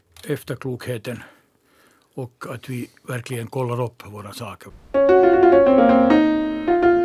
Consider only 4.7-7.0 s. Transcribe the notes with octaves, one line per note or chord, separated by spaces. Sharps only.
C#4
F#4
F4
F#4
F4
C#4
C4
A#3
C4
D#4
F4
F4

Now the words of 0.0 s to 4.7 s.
efterklokheten och att vi verkligen kollar upp våra saker.